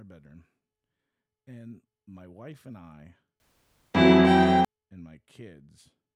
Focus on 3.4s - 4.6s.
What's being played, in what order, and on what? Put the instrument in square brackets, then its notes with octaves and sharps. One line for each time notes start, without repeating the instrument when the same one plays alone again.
[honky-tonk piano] F2 E3 F#3 [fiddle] E4
[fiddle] G5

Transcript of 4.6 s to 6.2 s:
and my kids,